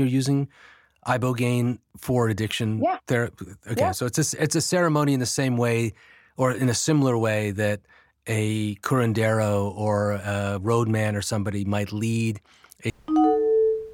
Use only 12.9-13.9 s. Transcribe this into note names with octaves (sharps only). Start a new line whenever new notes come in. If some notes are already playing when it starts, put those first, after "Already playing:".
D#4
F#5
A4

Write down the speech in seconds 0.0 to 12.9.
you're using ibogaine for addiction yeah. therapy? Okay, yeah. so it's a, it's a ceremony in the same way or in a similar way that a curandero or a roadman or somebody might lead a